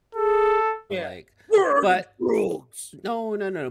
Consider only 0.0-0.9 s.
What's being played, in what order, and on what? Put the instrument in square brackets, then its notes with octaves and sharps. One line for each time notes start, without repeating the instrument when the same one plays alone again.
[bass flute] G#4 [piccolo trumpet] A4